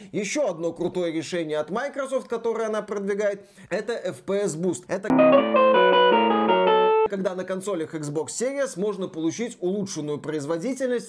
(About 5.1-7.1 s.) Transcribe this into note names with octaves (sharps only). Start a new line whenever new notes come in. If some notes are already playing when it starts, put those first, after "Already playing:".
Already playing: C3 E3
D#5
C#5
A2 D5
C5
F#3 B4
B4
A2 A#4
G#4
F#3 A#4
A4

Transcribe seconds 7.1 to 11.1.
когда на консолях Xbox Series можно получить улучшенную производительность